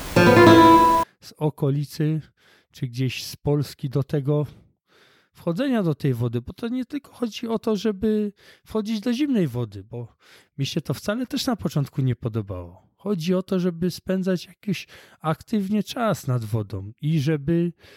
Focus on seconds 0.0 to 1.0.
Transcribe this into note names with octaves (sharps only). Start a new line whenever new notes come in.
F3
B3
F4
E4